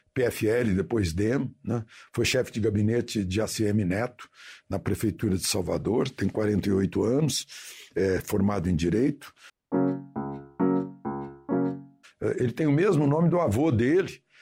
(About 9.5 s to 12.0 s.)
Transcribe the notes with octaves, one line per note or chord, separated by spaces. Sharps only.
C#3 F#3 A#3 C#4
C#2
C#3 F#3 A#3 C#4
C#2
C#3 F#3 A#3 C#4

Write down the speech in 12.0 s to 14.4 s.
É, ele tem o mesmo nome do avô dele,